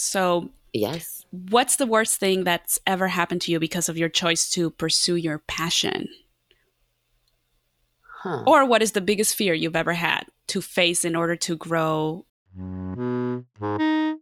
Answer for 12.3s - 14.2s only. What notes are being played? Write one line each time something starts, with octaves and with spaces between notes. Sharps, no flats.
F#2
B2
G#2
D#4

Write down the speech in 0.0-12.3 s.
So yes. what's the worst thing that's ever happened to you because of your choice to pursue your passion Huh. Or what is the biggest fear you've ever had to face in order to grow